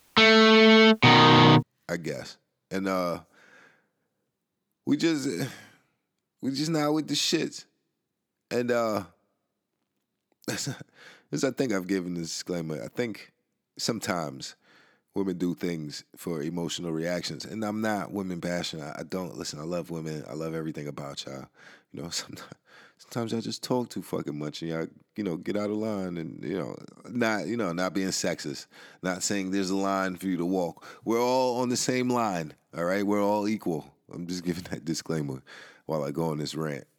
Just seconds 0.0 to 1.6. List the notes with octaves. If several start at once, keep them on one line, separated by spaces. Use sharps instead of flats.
A3
B2 D#3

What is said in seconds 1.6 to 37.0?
I guess, and uh, we just we just not with the shits, and uh, that's this I think I've given this disclaimer. I think sometimes women do things for emotional reactions, and I'm not women bashing. I, don't listen. I love women. I love everything about y'all. You know, sometimes sometimes I just talk too fucking much, and y'all, you know, get out of line, and you know, not you know, not being sexist, not saying there's a line for you to walk. We're all on the same line. All right, we're all equal. I'm just giving that disclaimer while I go on this rant.